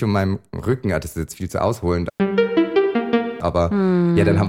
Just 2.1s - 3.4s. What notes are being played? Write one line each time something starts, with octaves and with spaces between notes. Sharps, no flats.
G3
A#4
E4
G4
A#3
A#3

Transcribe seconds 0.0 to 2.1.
und meinem Rücken. Ja, das ist jetzt viel zu ausholend,